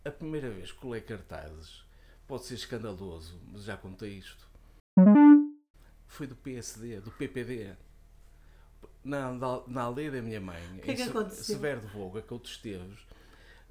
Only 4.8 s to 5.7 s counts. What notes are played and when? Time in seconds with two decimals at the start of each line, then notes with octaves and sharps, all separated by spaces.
4.97 F#3
5.06 G#3
5.15 D4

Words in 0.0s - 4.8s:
A primeira vez que colei cartazes, pode ser escandaloso, mas já contei isto.